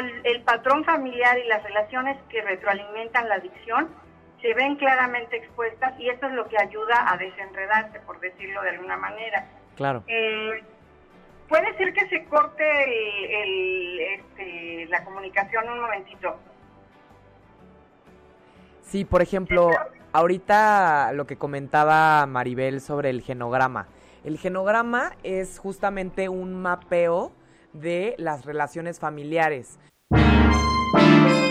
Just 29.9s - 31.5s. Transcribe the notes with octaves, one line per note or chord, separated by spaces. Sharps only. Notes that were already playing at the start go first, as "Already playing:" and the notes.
D2 G#2 B2 A#3
C6
D#3 G3 A3 D4 E4 F4
C5 D#7